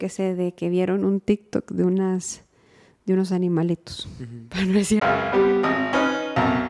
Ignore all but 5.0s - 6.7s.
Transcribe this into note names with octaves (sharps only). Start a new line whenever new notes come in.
C#2 F#2 C#3
G3 B3 G4
G#1 D#5 D#6
C#4 D#4 B4 F6
B1 F#2 A#5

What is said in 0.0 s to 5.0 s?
qué sé, de que vieron un TikTok de unas de unos animalitos. Para no decir